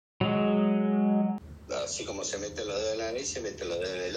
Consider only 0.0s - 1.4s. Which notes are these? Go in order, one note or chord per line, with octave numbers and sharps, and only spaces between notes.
F#3 G#3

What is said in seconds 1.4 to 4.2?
así como se meten los dedos en la nariz, se meten los dedos en el